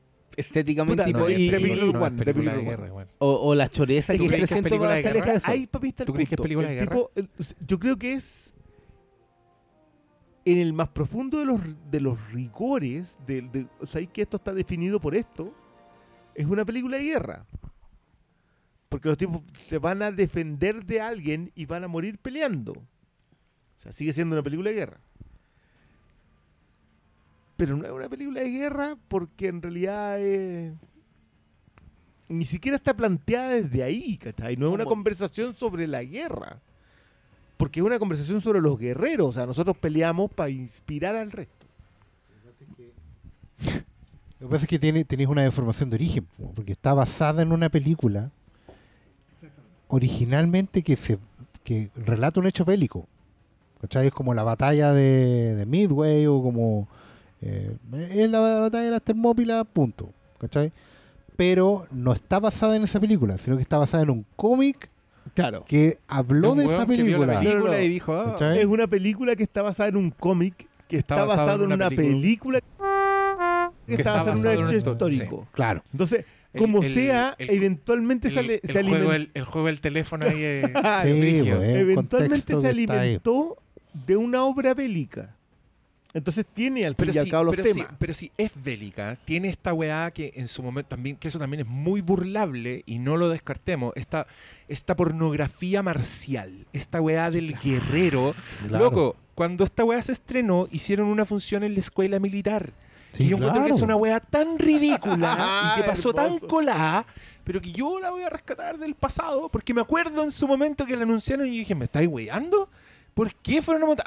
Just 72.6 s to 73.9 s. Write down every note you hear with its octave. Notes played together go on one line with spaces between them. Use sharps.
G4
F4